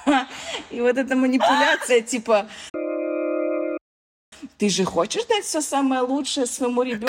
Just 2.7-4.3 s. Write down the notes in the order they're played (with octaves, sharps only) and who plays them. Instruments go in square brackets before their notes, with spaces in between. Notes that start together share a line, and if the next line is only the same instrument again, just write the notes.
[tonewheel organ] D#4 F4 C5 D5 D#5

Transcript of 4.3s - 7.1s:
ты же хочешь дать все самое лучшее своему ребенку?